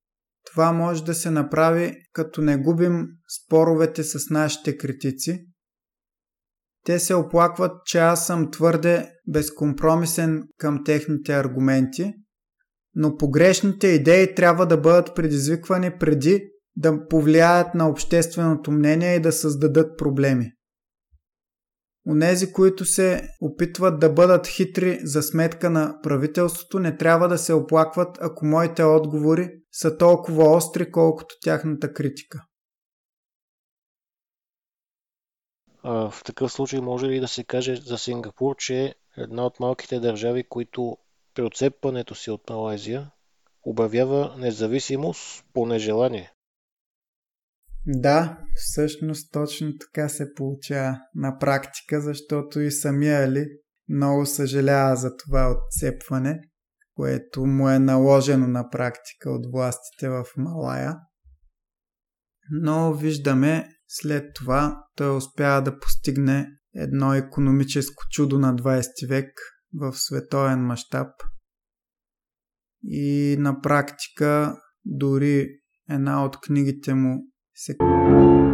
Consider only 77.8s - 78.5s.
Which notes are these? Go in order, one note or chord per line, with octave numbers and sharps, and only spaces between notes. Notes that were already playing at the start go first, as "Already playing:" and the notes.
Already playing: F2 C#3 F3 A4
C#2 C#3 F3 A4